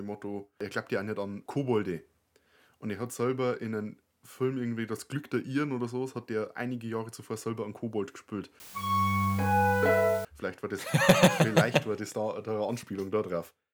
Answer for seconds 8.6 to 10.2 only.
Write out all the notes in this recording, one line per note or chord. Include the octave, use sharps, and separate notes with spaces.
G2 C#6
B4 G#5
A4 E5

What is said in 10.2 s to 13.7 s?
Vielleicht war das, vielleicht war das da eine Anspielung da drauf.